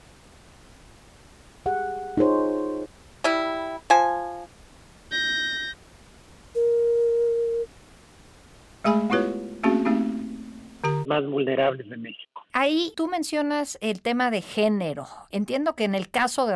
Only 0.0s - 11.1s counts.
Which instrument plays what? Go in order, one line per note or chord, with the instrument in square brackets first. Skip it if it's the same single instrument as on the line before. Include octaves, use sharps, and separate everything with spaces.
[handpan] G4 G#4 F#5
D#4 F4 G#4 C5 C#5
[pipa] G3 E4
F3 G#5
[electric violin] G6 A#6
[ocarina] A#4
[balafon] G#3 A3 G#4 G#5 B5
B3 E4 F4 G4 B4 C#5
A3 A#3 C4 C#4 F#4 G#4
A3 A#3 C4 D#4 G4
D3 G4 A#5